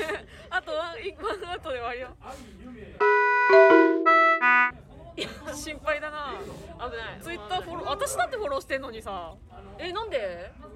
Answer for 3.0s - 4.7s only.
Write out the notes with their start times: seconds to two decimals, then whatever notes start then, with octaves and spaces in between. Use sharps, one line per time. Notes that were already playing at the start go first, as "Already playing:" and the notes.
3.01 G#4 B4
3.50 G4 E5
3.70 E4 F#4 A#4
4.06 E5
4.41 B3